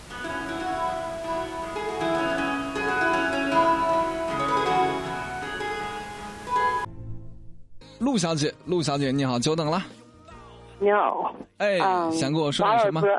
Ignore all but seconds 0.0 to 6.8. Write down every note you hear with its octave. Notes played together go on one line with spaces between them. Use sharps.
G#2 F#3 B3
E4
C#4
F#2 F#3 E4
F#4
E4
E2 B2 G#3
B2 F#3 E4
G#2 G#3
G#4
F#4
F#2 E3 G#3 E4
B3
C#4
B3
B2 G#3 C#4
B2 F#3 G#4
F#4
E4
F#2 F#3 C#4
C#4
E2 B2 G#3 E4
G#2 F#3
E2 C#3 G#3
C#5
B4
G#4
F#2 C#3 E3 G#3 F#4
E2 B2 F#3
F#2 F#3 G#4
G#4
G#2 G#3
G#2 G#3
B4
B2 F#3 G#4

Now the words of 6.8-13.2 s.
陆小姐，陆小姐，你好，久等了。你好，哎，嗯想跟我说点什么？